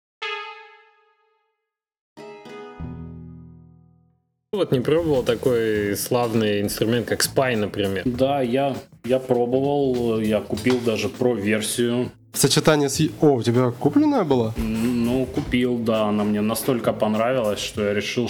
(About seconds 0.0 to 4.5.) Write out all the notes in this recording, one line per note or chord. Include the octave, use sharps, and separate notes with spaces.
G#4 A4
D#4 G#4 E5
B3 G#4
E2 B2